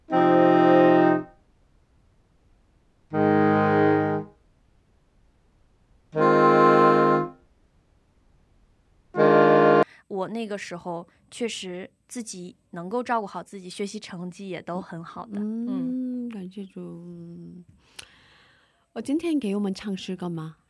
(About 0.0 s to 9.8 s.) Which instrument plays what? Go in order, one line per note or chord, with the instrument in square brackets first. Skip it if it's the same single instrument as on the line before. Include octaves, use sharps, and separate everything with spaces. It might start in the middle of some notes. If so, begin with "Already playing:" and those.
[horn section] C3 F3 C4 D#4
G#2 D#3 G#3
D#3 G#3 C4 F4
D#3 G#3 D4 F4